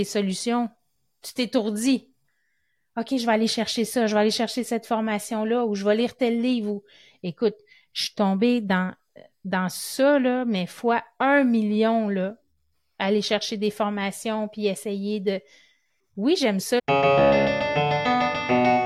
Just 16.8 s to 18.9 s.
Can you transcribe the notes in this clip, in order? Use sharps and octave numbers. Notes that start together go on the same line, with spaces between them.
C#3
C#3
C#2
D4
D4
D4
D3
D4
B3
D4
D4
B2
F#4